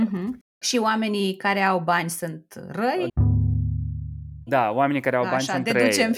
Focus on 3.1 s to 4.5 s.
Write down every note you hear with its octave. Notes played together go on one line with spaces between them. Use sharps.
D2 G#2 B3